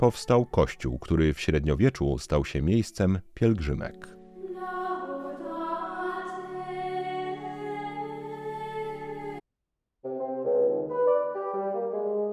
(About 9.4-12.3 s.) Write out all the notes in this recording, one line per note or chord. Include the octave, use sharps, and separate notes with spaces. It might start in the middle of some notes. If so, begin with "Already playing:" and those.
C3
C4
C#2
D#2
B4
D5
G4
G3
A#3
G#3